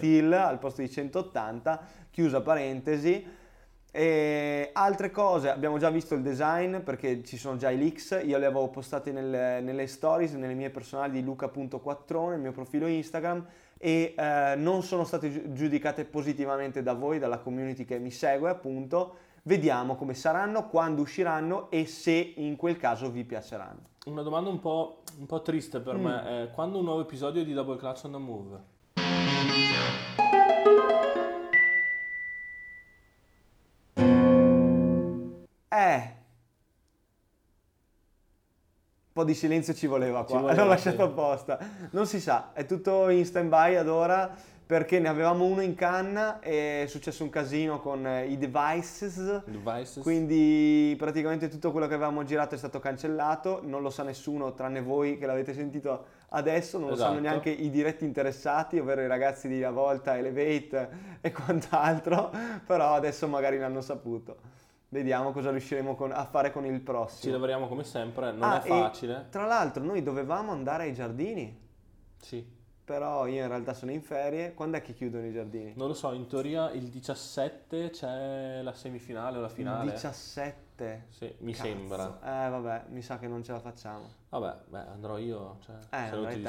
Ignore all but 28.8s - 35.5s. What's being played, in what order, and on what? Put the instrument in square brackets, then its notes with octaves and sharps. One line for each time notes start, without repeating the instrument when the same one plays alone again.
[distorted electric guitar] F2
C#3
G#4
B1
[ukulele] G#5
G4
E5
G#4
C5
E5
C#5
F4
[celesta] B6
[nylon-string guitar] F2 B2 F3 B3 C#4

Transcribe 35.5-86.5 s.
Eh. Un po' di silenzio ci voleva qua, Ci voleva, l'ho lasciato sì. apposta. Non si sa, è tutto in stand by ad ora perché ne avevamo uno in canna e è successo un casino con eh, i devices. Devices? Quindi praticamente tutto quello che avevamo girato è stato cancellato, non lo sa nessuno tranne voi che l'avete sentito adesso, non lo Esatto. sanno neanche i diretti interessati, ovvero i ragazzi di La Volta, Elevate e quant'altro, però adesso magari l'hanno saputo. Vediamo cosa riusciremo con- a fare con il Ci prossimo. lavoriamo come sempre, non Ah, è facile. tra l'altro noi dovevamo andare ai giardini, Sì. però io in realtà sono in ferie. Quando è che chiudono i giardini? Non lo so, in teoria il 17 c'è la semifinale o la finale. Il 17. Sì, mi Cazzo. sembra. Eh vabbè, mi sa che non ce la facciamo. Vabbè, beh, andrò io, cioè, Eh, se non ti te.